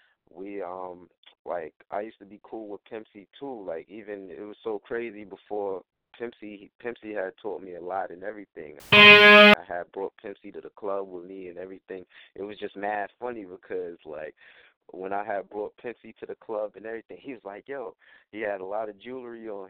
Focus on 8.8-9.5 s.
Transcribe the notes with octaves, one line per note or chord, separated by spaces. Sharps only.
G#3